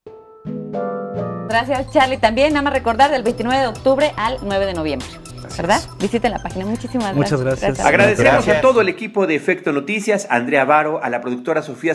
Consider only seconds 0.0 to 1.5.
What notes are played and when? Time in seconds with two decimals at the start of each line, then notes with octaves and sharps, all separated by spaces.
0.07 A4
0.45 D#3 G#3 B3
0.73 G3 A4 B4 C#5 D5 F5
1.14 A#2 F3 G#4 A4 D5 D#5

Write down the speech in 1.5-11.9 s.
gracias. Charlie, también nada más recordar del 29 de octubre al 9 de noviembre. Así ¿Verdad? es. Visiten la página. Muchísimas Muchas gracias. gracias. Agradecemos Gracias. a todo el equipo de Efecto Noticias, a Andrea Varo, a la productora Sofía